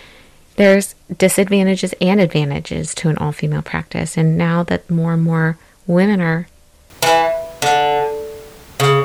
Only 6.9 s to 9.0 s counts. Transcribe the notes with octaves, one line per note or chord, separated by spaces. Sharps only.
E3
D3
C#3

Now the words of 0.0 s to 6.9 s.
there's disadvantages and advantages to an all female practice. And now that more and more women are